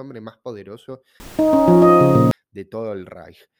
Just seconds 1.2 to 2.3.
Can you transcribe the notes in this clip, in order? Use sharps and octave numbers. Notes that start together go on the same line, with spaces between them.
D#4
C#4
F3
D#5
C#3
A#2